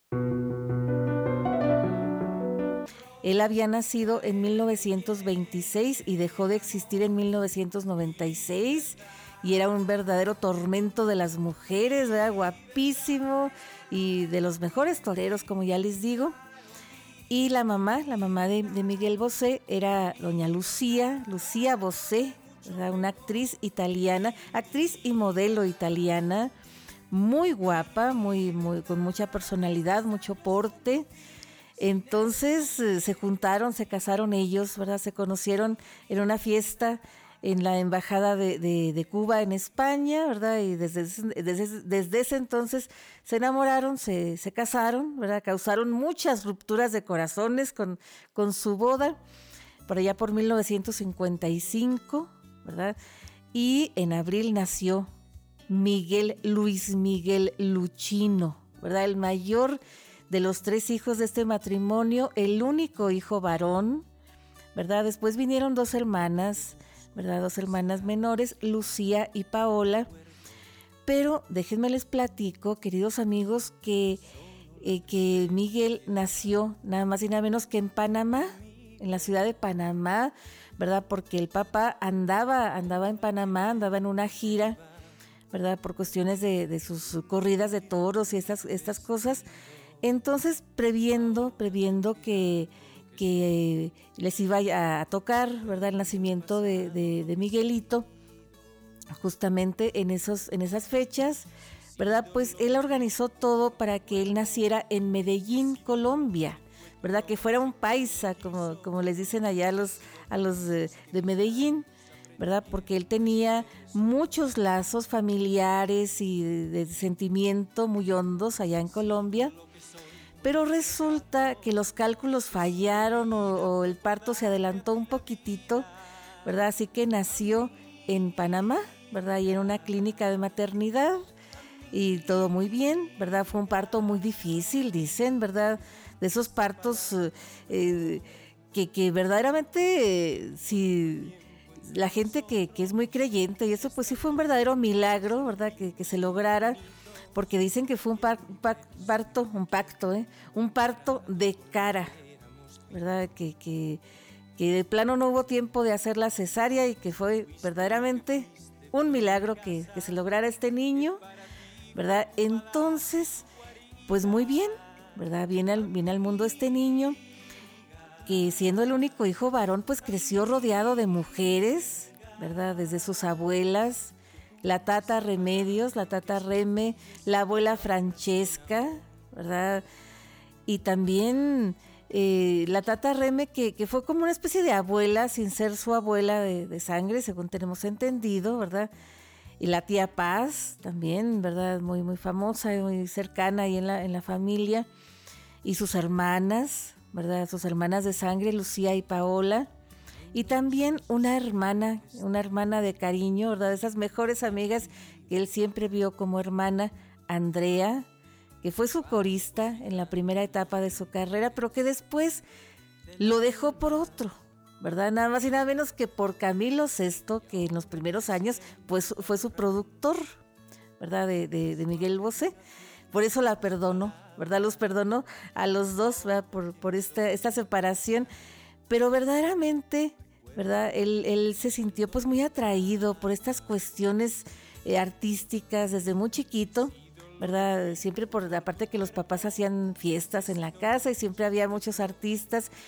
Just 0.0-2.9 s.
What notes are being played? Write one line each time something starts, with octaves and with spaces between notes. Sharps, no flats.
B2
B2
B2
B2
D4 B4
D4 B4
B2 C5
B2 F#5
E5
D4 D5
E5
F#3
D4
F#3
B3
D4